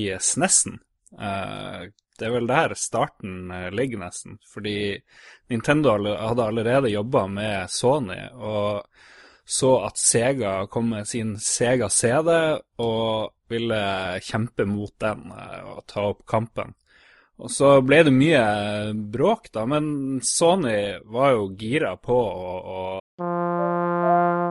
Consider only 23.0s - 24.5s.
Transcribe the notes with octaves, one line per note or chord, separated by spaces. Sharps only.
F3
D5
F5
E5
F5